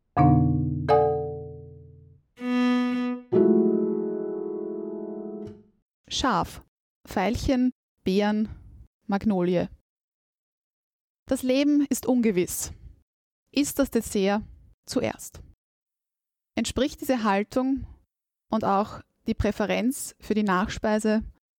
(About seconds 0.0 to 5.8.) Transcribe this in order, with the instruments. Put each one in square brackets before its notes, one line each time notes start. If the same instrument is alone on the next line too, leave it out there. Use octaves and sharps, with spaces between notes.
[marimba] F2 B2 D3 B3 D4 D#4
A4 D5 F5 F#5 G#5 D#6
[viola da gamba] B3
[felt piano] F3 F#3 G#3 A3 E4 F#4